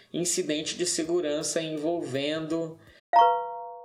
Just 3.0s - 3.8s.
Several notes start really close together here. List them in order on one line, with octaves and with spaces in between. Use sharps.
F5 A#5 C#6 B4